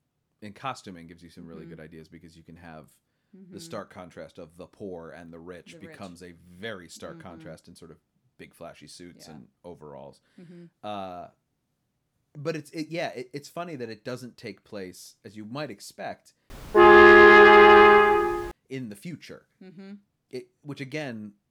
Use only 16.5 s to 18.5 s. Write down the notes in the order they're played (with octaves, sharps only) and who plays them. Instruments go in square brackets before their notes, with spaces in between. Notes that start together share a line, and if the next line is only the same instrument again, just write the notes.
[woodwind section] G#3 F4 G4 G#4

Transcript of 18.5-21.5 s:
in the future mm-hmm. it which again